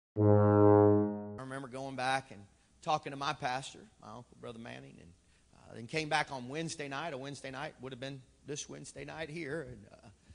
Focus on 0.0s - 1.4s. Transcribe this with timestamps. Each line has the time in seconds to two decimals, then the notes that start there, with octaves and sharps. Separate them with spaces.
0.18 G#2